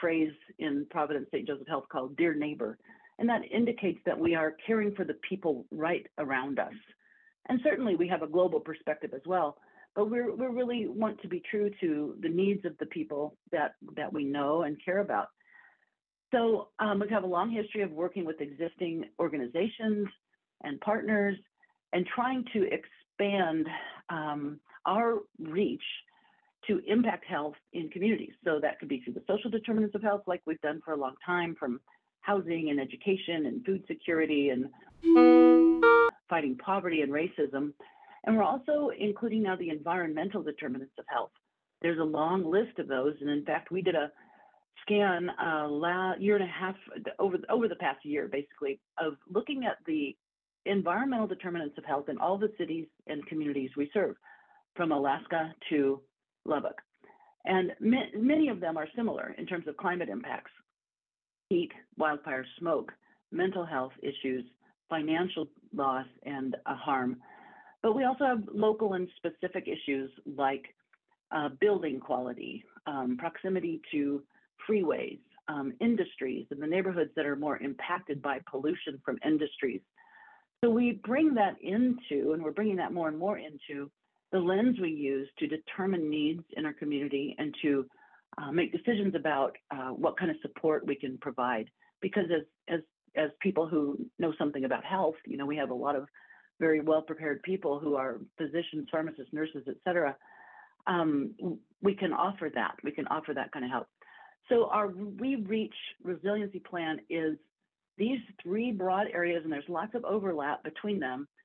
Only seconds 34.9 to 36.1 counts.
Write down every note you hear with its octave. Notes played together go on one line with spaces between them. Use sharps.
E4
B3
A#4 D6